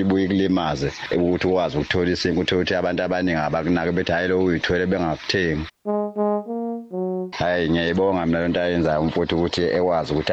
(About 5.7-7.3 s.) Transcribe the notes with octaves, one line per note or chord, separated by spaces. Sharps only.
G#3
G#3
A#3
F#3